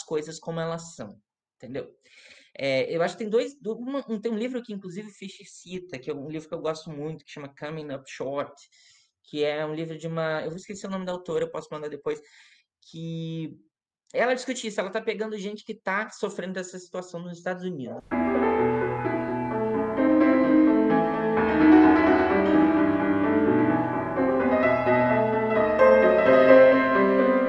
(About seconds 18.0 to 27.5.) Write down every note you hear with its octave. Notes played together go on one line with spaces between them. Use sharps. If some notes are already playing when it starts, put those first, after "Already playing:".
E2 E4
G4
B3
A4
B2 A4
B2 B4
B2 E4
B2
A3
F#2
C4 D#4
D#4
C4 E4
E4
D#3 D#4
A3
E3
A3
D#2
D#4
D#3 E4
F#4
F#2 F#4
E4
F#2 F#4
F#4
G3 E4
D#4
E3
E4
G2
G2
A3 D#4
B2 D#4
E4
E3
F#2
C4 F#4
G4
E2 B4
D#5
B2 E5
B2 D#5
A3 E5
A3
E5
D#2 D#5
A3 C5
F#3 D#5
E5
C3 C5
D#5
C4 C5
C4
G3
B3